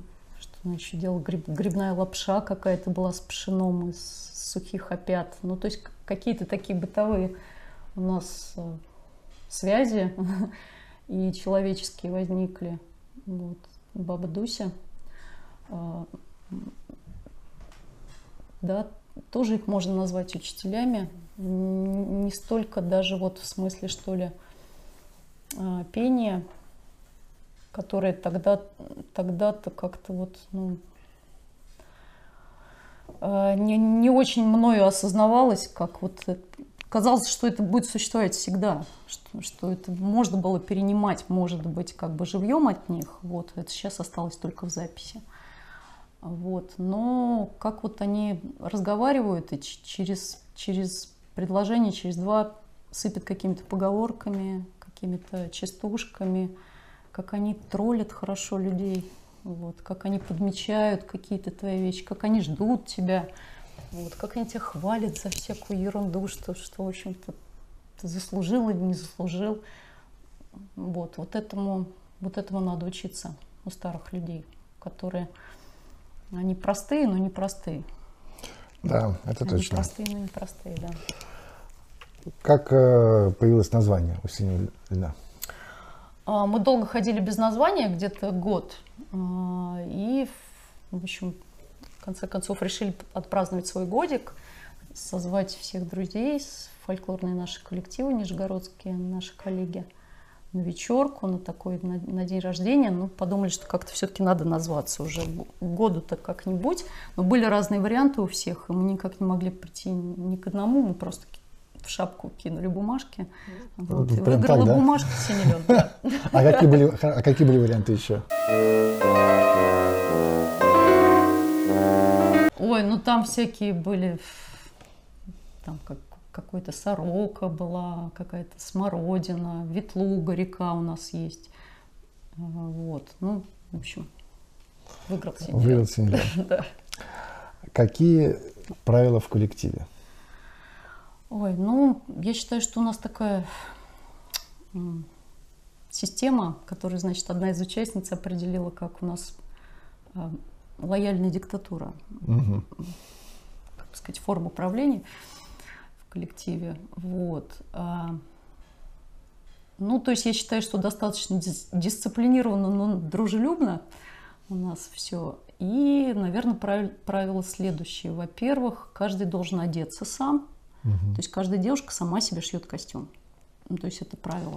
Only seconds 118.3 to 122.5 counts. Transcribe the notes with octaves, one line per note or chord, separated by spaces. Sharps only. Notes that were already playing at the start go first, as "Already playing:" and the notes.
Already playing: D#5 E5
A2 D#5
G2 C5
D#5
E5
D#5
F#2
E2
F#2 C5
E4
F#4
D#4
G2
E4
D#4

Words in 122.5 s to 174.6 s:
Ой, ну там всякие были, там как, какой-то сорока была, какая-то смородина, ветлуга река у нас есть. Вот, ну, в общем, выиграл Синелен. Выиграл Синелен. да. Какие правила в коллективе? Ой, ну, я считаю, что у нас такая система, которую, значит, одна из участниц определила, как у нас э, лояльная диктатура, угу. как сказать, форма управления в коллективе. Вот. А, ну, то есть я считаю, что достаточно дисциплинированно, но дружелюбно у нас все. И, наверное, правило следующее. Во-первых, каждый должен одеться сам. Угу. То есть каждая девушка сама себе шьет костюм. Ну, то есть это правило.